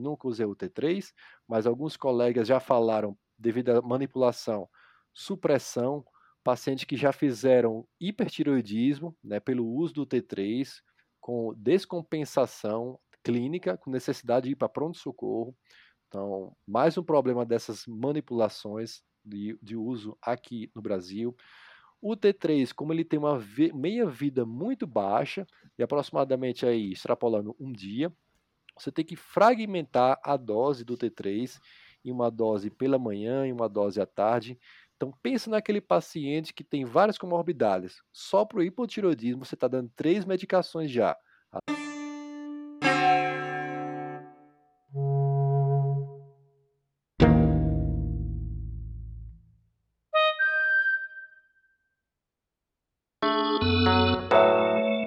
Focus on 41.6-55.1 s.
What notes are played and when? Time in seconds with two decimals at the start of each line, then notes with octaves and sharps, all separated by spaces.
41.68 D4
42.82 D3 C4 F#4
44.91 C#3
47.20 A1 D#2 D#3 A#3
50.13 D#5
50.39 G6
53.23 A3 D4 G#4
53.61 F#2 B3 A4
53.86 F#3
54.31 A2 F#3 A3 B4 C#5 E5